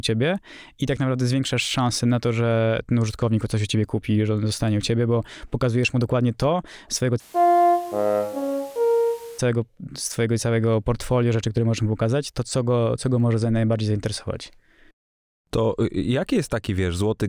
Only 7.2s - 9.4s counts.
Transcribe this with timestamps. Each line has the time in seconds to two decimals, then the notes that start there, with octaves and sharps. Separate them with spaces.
7.36 F4
7.93 G#2
8.34 C#4
8.76 A#4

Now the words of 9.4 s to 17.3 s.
całego, z twojego całego portfolio rzeczy, które możesz mu pokazać, to co go, co go może najbardziej zainteresować. To y, jaki jest taki, wiesz, złoty